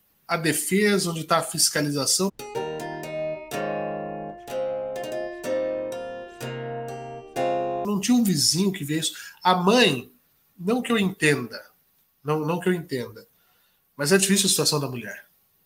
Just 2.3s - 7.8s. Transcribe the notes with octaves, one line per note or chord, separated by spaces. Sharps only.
G#4
D#2 D#3 G3 A#4
F4
D#4
F2 D#3 G#3 C#4 F4
C#3 G#3 C4
F4
D#4
F4
A#2 G3 C4 D#4
F4
C3 D#3 A#3
G4
F2 C#3 G#3 C4 F4